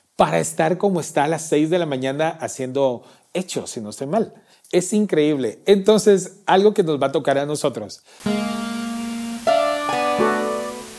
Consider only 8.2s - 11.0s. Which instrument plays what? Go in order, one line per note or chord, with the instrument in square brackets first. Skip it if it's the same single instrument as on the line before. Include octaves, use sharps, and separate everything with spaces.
[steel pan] G#3 [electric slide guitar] A#3
[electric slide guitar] D4 [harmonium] D5 [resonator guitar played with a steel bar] E5 F5
[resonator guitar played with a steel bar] B3 G#5
[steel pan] A3 F#4 A4